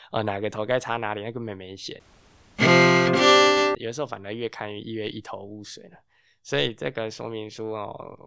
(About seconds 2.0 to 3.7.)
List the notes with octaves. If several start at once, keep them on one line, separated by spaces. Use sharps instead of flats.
C3 F3
D4 G4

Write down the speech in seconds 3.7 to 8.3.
有时候反而越看越越一头雾水了。所以这个说明书哦，